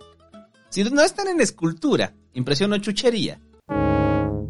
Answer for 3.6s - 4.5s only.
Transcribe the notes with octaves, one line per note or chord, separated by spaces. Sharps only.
G#1 D2 G#2 D#3 C#4